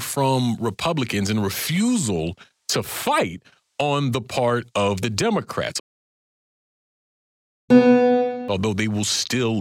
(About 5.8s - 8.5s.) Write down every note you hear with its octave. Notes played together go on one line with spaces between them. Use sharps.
B3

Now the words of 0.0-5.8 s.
from Republicans and refusal to fight on the part of the Democrats,